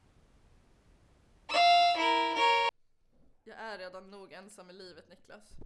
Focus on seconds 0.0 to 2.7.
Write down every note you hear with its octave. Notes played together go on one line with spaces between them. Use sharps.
F5 E6
E4 A#4
A#4 C#5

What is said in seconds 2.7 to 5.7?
Jag är redan nog ensam i livet Niklas.